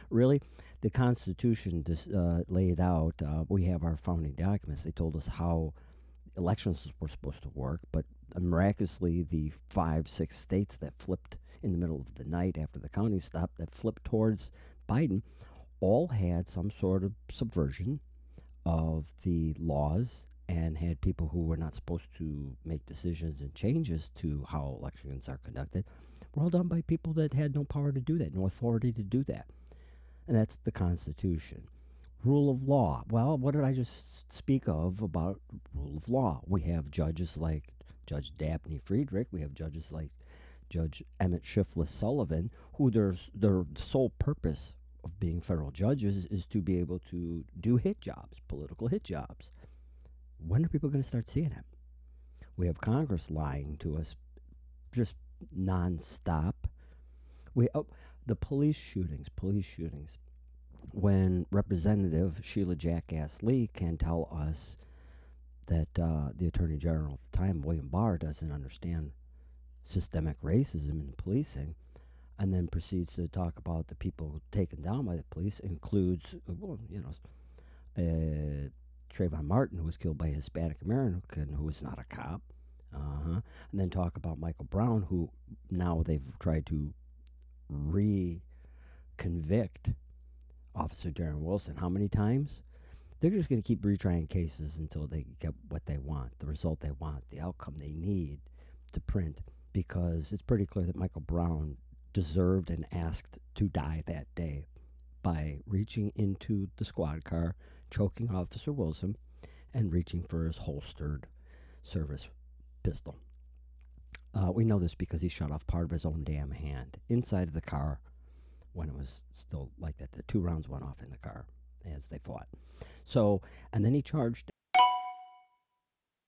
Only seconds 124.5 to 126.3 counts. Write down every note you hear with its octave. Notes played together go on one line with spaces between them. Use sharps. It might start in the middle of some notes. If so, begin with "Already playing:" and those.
F#5 B5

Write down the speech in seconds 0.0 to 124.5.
Really, the Constitution just uh, laid out. Uh, we have our founding documents. They told us how elections were supposed to work, but miraculously, the five, six states that flipped in the middle of the night after the counting stopped, that flipped towards Biden, all had some sort of subversion of the laws and had people who were not supposed to make decisions and changes to how elections are conducted were all done by people that had no power to do that, no authority to do that. And that's the Constitution. Rule of law. Well, what did I just speak of about rule of law? We have judges like Judge Dabney Friedrich. We have judges like Judge Emmett Shiftless Sullivan, who their, their sole purpose of being federal judges is to be able to do hit jobs, political hit jobs when are people going to start seeing him? We have Congress lying to us just nonstop. We oh, the police shootings, police shootings. When Representative Sheila Jackass Lee can tell us that uh, the Attorney General at the time, William Barr, doesn't understand systemic racism in policing, and then proceeds to talk about the people taken down by the police, includes, well, you know, uh, Trayvon Martin, who was killed by a Hispanic American who was not a cop, Uh huh. And then talk about Michael Brown, who now they've tried to re convict Officer Darren Wilson. How many times? They're just going to keep retrying cases until they get what they want, the result they want, the outcome they need to print, because it's pretty clear that Michael Brown deserved and asked to die that day by reaching into the squad car, choking Officer Wilson, and reaching for his holstered service pistol. Uh, we know this because he shot off part of his own damn hand inside of the car when it was still like that. The two rounds went off in the car as they fought. So, and then he charged